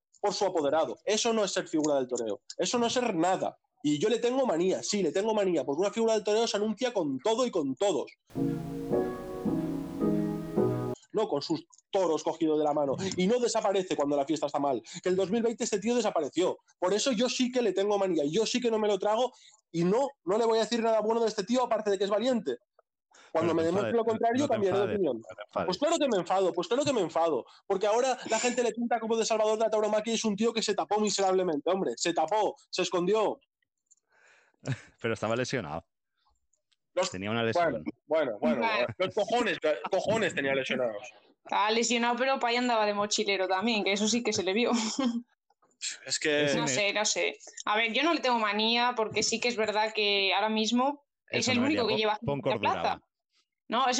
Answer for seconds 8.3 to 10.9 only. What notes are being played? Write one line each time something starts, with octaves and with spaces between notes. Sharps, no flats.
C#3 E3 A#3
D#3 F#3 B3 F#4 C#5
F#2 E3 B3 D#4
E3 G#3 D#4 G#4 B4
B2 F#3 B3 D#4 G#4